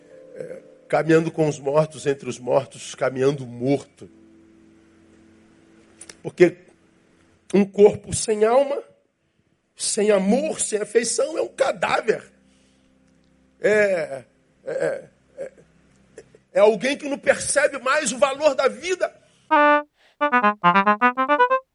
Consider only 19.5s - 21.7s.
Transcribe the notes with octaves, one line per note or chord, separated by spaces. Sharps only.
D#4
D4
D4
B3
G#3
F3
G3
G#3
B3
C4
D4
B4
C5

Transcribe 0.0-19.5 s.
É, caminhando com os mortos, entre os mortos, caminhando morto. Porque um corpo sem alma, sem amor, sem afeição, é um cadáver. É, é, é, é alguém que não percebe mais o valor da vida.